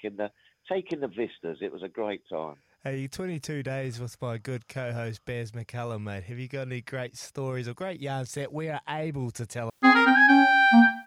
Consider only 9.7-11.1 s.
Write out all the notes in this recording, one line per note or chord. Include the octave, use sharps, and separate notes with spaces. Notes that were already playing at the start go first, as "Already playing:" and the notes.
C4 G#4
A#4
C4 G5
G#5
C#4 G5
A#3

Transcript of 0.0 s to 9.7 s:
in the take in the vistas. It was a great time. Hey, 22 days with my good co-host Baz McCullum, mate. Have you got any great stories or great yarns that we are able to tell